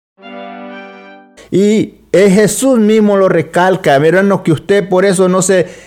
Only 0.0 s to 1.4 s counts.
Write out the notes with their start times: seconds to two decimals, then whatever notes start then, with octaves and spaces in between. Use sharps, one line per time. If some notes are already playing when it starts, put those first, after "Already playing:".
0.21 G3 B3 D4 F5
0.70 G5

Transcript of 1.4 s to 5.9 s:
Y es Jesús mismo lo recalca, hermano, que usted por eso no se